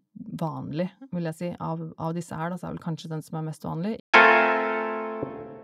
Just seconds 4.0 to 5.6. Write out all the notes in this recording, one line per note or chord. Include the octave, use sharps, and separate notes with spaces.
A3 C4 F4 A4 A#4 G#5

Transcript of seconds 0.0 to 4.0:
vanlig, vil jeg si, av, av disse her. Da, så er vel kanskje den som er mest vanlig.